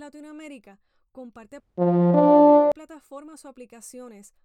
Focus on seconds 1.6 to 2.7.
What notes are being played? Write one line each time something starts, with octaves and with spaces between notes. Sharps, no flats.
F3
D4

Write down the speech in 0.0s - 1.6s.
Latinoamérica, comparte